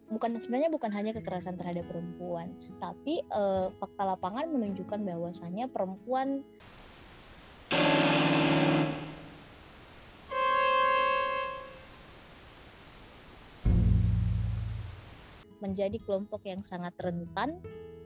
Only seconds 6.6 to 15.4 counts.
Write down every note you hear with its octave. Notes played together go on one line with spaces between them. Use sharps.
D#3 F3 C#4 D4
C5 C#5
A1 F2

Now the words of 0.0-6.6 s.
bukan sebenarnya bukan hanya kekerasan terhadap perempuan, tapi uh, fakta lapangan menunjukkan bahwasannya perempuan